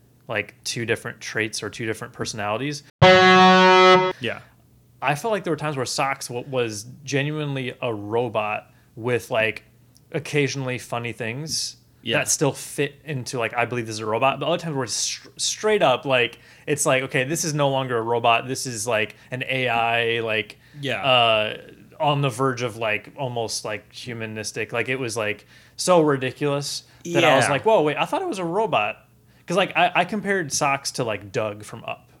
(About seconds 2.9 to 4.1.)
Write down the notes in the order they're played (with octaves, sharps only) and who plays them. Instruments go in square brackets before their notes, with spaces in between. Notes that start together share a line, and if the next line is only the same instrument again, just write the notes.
[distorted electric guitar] F#3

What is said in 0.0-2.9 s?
like two different traits or two different personalities.